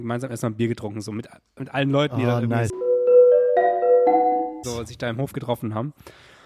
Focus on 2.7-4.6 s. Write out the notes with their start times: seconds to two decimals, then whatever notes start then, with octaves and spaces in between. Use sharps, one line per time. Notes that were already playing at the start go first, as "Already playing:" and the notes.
Already playing: F#4
2.81 B4
3.07 B4
3.32 D5
3.56 F#4 F5
3.82 B4
4.07 D#4 F#5
4.32 D#4